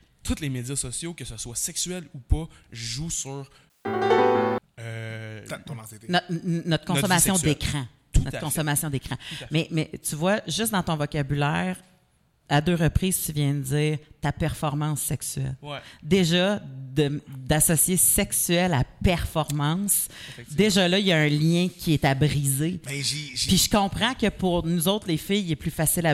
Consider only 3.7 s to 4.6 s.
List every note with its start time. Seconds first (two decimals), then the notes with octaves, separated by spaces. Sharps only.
3.85 A2 G4
3.93 F#4
4.02 A2 G4
4.10 F#4 A4
4.18 B3 G4 B4
4.35 A2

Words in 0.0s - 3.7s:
tous les médias sociaux, que ce soit sexuel ou pas, jouent sur